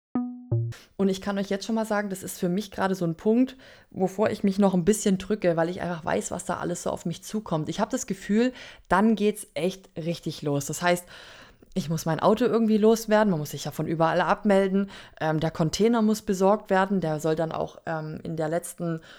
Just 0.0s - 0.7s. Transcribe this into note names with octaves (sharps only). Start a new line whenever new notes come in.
B3
A#2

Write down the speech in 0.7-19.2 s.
Und ich kann euch jetzt schon mal sagen, das ist für mich gerade so ein Punkt, wovor ich mich noch ein bisschen drücke, weil ich einfach weiß, was da alles so auf mich zukommt. Ich habe das Gefühl, dann geht es echt richtig los. Das heißt, ich muss mein Auto irgendwie loswerden, man muss sich ja von überall abmelden. Ähm, der Container muss besorgt werden, der soll dann auch ähm, in der letzten